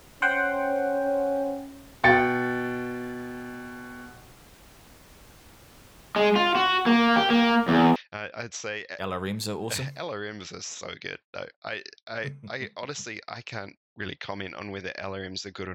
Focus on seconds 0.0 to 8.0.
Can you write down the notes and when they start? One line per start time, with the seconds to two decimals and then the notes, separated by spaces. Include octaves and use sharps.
0.22 C#4 C5 F#5 G5
2.04 B2 G5 A6 C#7
6.16 G#3
6.36 F4
6.55 F#4
6.86 A#3
7.16 G4
7.30 A#3
7.68 E2